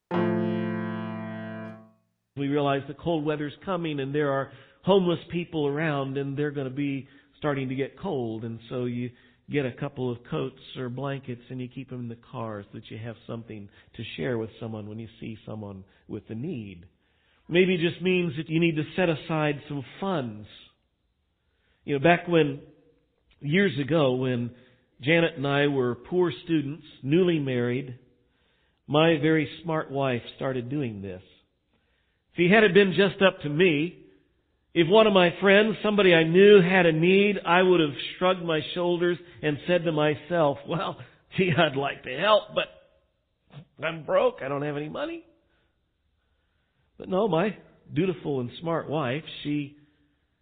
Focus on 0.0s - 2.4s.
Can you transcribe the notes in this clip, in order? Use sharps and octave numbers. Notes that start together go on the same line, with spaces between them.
A2 F3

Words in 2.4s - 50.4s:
We realize the cold weather's coming and there are homeless people around and they're going to be starting to get cold. And so you get a couple of coats or blankets and you keep them in the car so that you have something to share with someone when you see someone with a need. Maybe it just means that you need to set aside some funds. You know, back when years ago when Janet and I were poor students, newly married, my very smart wife started doing this. Had it been just up to me, if one of my friends, somebody I knew had a need, I would have shrugged my shoulders and said to myself, well, gee, I'd like to help, but I'm broke. I don't have any money. But no, my dutiful and smart wife, she